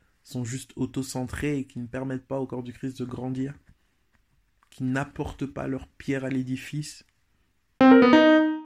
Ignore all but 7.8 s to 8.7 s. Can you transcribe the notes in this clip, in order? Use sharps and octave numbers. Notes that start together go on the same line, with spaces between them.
C4
A#4
B3
D#4